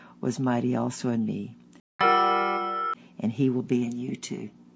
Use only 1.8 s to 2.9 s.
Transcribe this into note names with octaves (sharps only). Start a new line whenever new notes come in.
G3 F4 A#4 F#5 E6 F6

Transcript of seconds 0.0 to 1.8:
was mighty also in me,